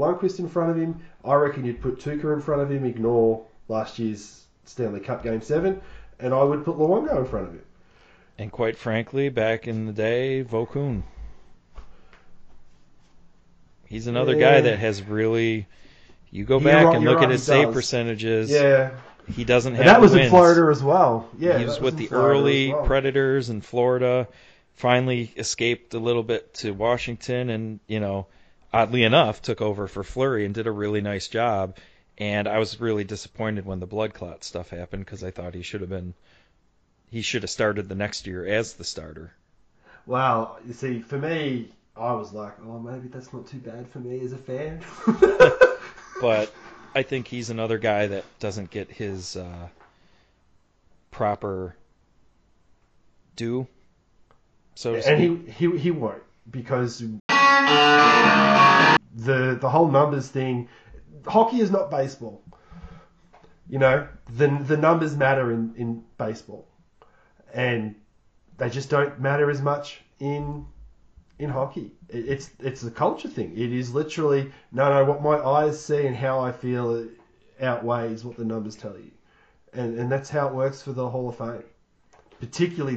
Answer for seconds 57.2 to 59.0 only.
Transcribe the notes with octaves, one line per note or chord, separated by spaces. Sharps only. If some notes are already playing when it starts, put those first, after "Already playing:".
C#4
D3
A#2 D4
C#2
C#3 F#3
D#3 F3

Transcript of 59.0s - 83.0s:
the the whole numbers thing. Hockey is not baseball. You know, the the numbers matter in in baseball, and they just don't matter as much in in hockey. It, it's it's a culture thing. It is literally no no what my eyes see and how I feel outweighs what the numbers tell you, and and that's how it works for the Hall of Fame, particularly